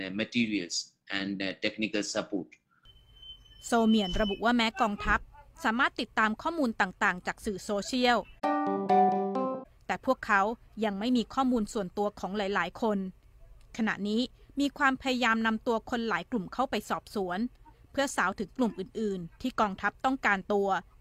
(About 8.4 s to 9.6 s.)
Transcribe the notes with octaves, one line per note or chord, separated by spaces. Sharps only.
D4 D#5 G5
G3
G3 D5 F#5
G3
C4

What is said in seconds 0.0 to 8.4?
materials and technical support. โซเมียนระบุว่าแม้กองทัพสามารถติดตามข้อมูลต่างๆ จากสื่อโซเชียล